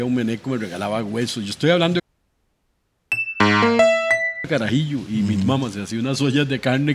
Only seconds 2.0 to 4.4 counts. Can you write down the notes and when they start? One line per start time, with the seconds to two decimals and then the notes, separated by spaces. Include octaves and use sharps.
3.12 E7
3.40 G#2
3.62 A#3
3.79 E5
4.11 B6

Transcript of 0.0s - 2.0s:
un meneco me regalaba huesos. Yo estoy hablando